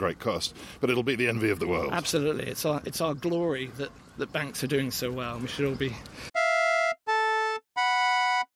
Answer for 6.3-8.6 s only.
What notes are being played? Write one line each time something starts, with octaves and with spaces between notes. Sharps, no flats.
E5 F5
A4 A5
F#5 B5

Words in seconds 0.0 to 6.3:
great cost. But it'll be the envy of the world. Absolutely, it's our it's our glory that, that banks are doing so well. We should all be